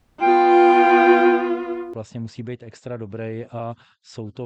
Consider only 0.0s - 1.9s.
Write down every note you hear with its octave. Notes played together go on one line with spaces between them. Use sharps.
B3 F4 G5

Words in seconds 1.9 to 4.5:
vlastně musí být extra dobrý a jsou to